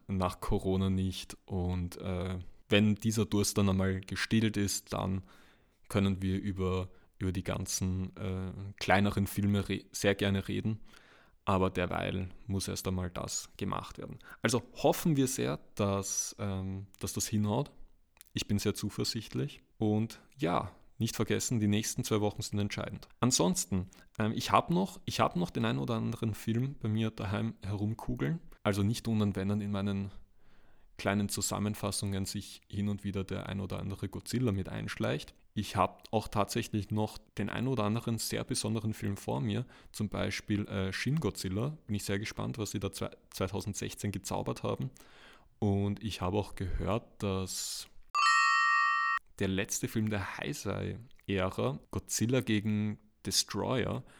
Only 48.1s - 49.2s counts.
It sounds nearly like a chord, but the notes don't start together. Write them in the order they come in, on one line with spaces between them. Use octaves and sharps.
D6 C#6 E6 A#6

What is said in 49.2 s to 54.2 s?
der letzte Film der Heisei-Ära, Godzilla gegen Destroyer,